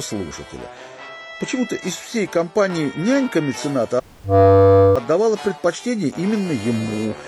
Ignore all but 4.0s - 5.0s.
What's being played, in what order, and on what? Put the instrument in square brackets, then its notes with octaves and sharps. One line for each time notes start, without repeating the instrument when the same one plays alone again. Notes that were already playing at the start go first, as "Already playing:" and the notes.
[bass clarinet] G2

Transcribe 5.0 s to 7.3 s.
отдавала предпочтение именно ему